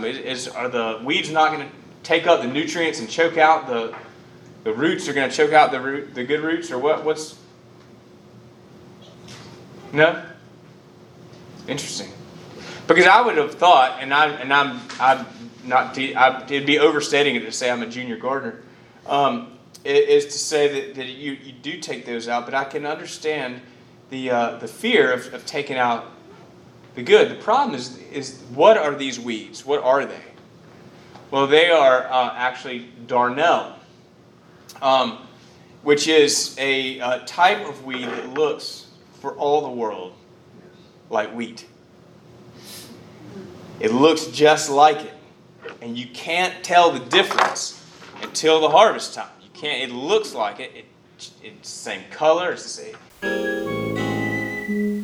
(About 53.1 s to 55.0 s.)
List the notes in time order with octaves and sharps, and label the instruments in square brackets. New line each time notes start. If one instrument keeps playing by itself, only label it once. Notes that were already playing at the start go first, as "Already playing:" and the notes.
[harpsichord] G3 A#3 [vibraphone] E4 G#4 C5 [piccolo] G#6
[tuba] A1 [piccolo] C#6
[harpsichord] G#3 C4 F#4 [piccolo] B6
[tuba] G#3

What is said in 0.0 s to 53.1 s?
Is, is are the weeds not going to take up the nutrients and choke out the the roots are going to choke out the root the good roots or what? What's no? Interesting. Because I would have thought, and I'm and I'm I'm not to, I, it'd be overstating it to say I'm a junior gardener, um, to say that, that you, you do take those out, but I can understand the uh, the fear of, of taking out the good. The problem is is what are these weeds? What are they? Well, they are uh, actually darnel, um, which is a uh, type of weed that looks for all the world like wheat. It looks just like it. And you can't tell the difference until the harvest time. You can't, it looks like it. it it's the same color, it's the same.